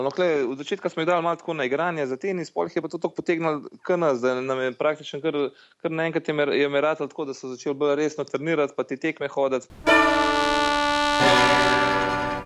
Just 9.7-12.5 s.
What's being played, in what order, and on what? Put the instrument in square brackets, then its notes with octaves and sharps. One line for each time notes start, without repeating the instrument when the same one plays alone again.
[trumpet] D4 [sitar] D#4 A4 D5
[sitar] A#2 F#3 G3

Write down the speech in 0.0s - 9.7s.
No, kle, v začetku smo jih dali malo tako na igranje za tenis, pol jih je pa to tako potegnilo k nas, da nam je praktično kar, kar naenkrat je meratalo tako, da so začeli bolj resno trenirati, pa ti tekme hoditi.